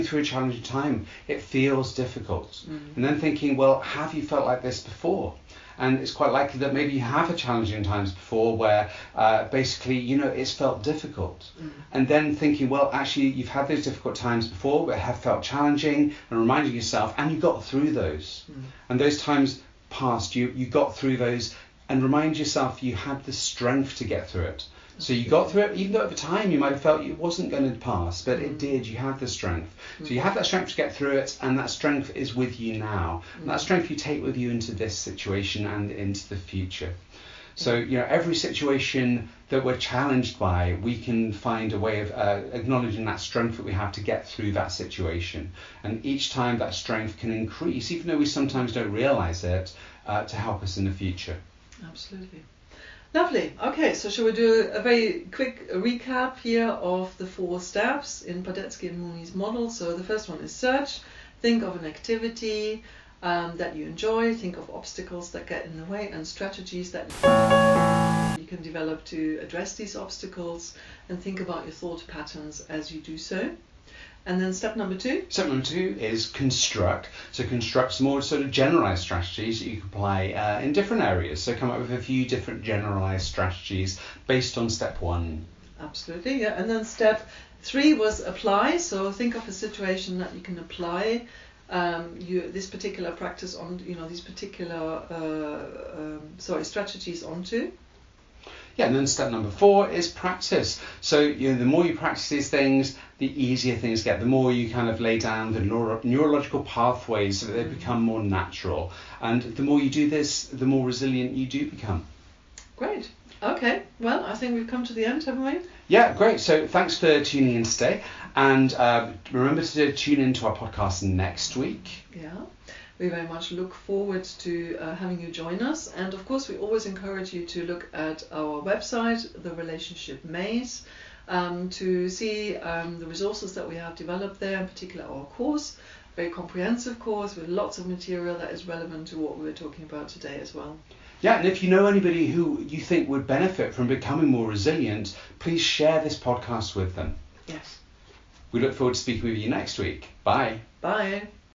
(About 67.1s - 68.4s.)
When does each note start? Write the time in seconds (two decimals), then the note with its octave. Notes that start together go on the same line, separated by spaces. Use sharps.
67.23 A2 E3 C#5
67.50 C#5
67.75 A2 E3